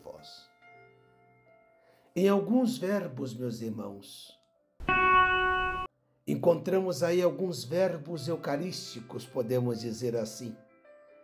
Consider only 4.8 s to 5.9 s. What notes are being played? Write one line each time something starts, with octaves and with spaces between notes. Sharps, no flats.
F#4